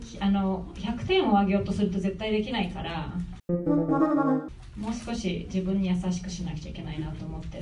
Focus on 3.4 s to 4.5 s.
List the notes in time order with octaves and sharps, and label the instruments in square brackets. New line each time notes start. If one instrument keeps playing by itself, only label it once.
[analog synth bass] F3
[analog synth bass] E3 [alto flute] D4
[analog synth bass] E3
[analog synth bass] D#3 [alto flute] C#4
[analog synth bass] E3 [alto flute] D#4
[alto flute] D4
[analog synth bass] D#3 [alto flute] C#4
[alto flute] C4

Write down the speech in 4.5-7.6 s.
もう少し自分に優しくしなくちゃいけないなと思って。